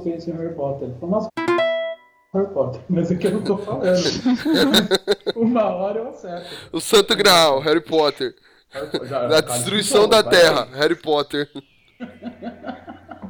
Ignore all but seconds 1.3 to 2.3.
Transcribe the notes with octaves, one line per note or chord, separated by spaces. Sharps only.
E4
F4
E5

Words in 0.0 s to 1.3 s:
penso em Harry Potter. Eu falo, Nossa,